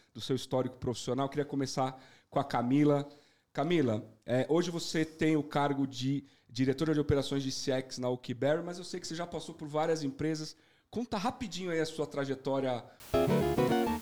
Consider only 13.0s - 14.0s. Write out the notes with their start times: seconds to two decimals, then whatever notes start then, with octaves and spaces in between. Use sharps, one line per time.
13.14 D#2 C4 F4 G#4 D5 E5
13.27 D3 F#3 G3 A3 A#4 B4
13.41 D2 E4 F4 G#4
13.56 C3 D#3 A#3 C4 F#4 B4
13.69 A#3 C#4 F4 A#4 D#5 F#5
13.87 D#2 D#3 A3 A#3 A#4 A5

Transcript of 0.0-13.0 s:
do seu histórico profissional. Eu queria começar com a Camila. Camila, é, hoje você tem o cargo de diretora de operações de CX na Oakberry, mas eu sei que você já passou por várias empresas. Conta rapidinho aí a sua trajetória